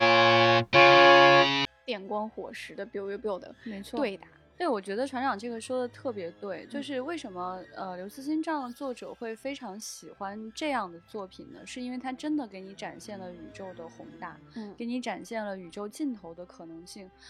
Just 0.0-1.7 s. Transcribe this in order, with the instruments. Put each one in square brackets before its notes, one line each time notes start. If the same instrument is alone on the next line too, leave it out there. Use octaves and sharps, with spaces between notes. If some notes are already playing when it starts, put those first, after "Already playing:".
Already playing: [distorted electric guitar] A#2 [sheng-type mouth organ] F4 C#5 G#5
[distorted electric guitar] C#3 [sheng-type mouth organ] F4 C#5 G#5